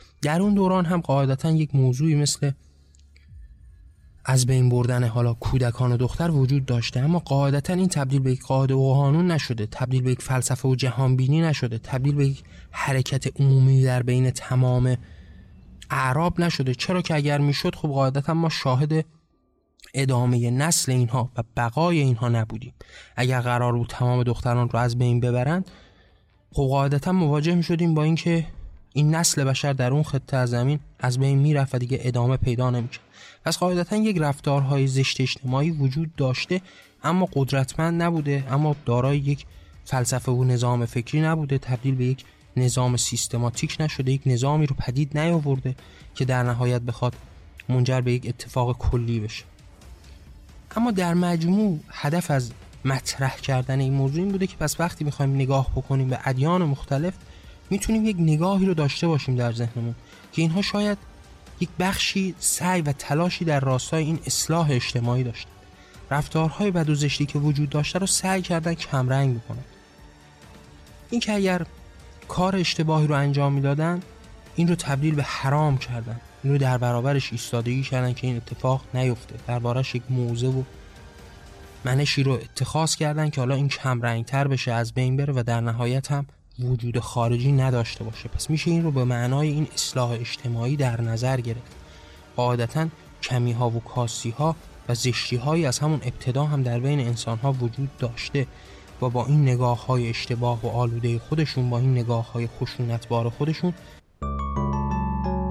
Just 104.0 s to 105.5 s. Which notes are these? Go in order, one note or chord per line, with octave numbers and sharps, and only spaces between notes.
C#2 D6
C#6
C#2 B5
A5
F#3 A5
F#3 G#5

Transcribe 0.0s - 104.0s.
در اون دوران هم قاعدتا یک موضوعی مثل از بین بردن حالا کودکان و دختر وجود داشته اما قاعدتا این تبدیل به یک قاعده و قانون نشده تبدیل به یک فلسفه و جهان بینی نشده تبدیل به یک حرکت عمومی در بین تمام اعراب نشده. چرا که اگر می‌شد خب قاعدتا ما شاهد ادامه نسل اینها و بقای اینها نبودیم. اگر قرار بود تمام دختران رو از بین ببرند خب قاعدتا مواجه می شدیم با اینکه این نسل بشر در اون خطه از زمین از بین می‌رفت و دیگه ادامه پیدا نمی‌کرد. پس قاعدتا یک رفتارهای زشت اجتماعی وجود داشته اما قدرتمند نبوده اما دارای یک فلسفه و نظام فکری نبوده تبدیل به یک نظام سیستماتیک نشده یک نظامی رو پدید نیاورده که در نهایت بخواد منجر به یک اتفاق کلی بشه. اما در مجموع هدف از مطرح کردن این موضوع این بوده که پس وقتی می‌خوایم نگاه بکنیم به ادیان مختلف می‌تونیم یک نگاهی رو داشته باشیم در ذهنمون که اینها شاید یک بخشی سعی و تلاشی در راستای این اصلاح اجتماعی داشته رفتارهای بد زشتی که وجود داشته رو سعی کردن کمرنگ بکنن. این که اگر کار اشتباهی رو انجام می‌دادن این رو تبدیل به حرام کردن. این رو در برابرش ایستادگی کردن که این اتفاق نیفته. دربارش یک موزه و منشی رو اتخاذ کردن که حالا این کم تر بشه از بین بره و در نهایت هم وجود خارجی نداشته باشه. پس میشه این رو به معنای این اصلاح اجتماعی در نظر گرفت. قاعدتا کمی ها و کاسی ها و زشتی هایی از همون ابتدا هم در بین انسان ها وجود داشته. و با این نگاه های اشتباه و آلوده خودشون با این نگاه های خشونتبار خودشون